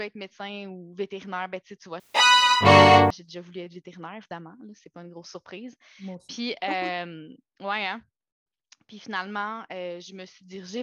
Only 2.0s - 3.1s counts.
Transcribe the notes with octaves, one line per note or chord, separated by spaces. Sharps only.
B5 D#6 F#6
G2 D3 A#3 D4 F#4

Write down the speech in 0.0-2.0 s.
vais être médecin ou vétérinaire. Ben, tu vois,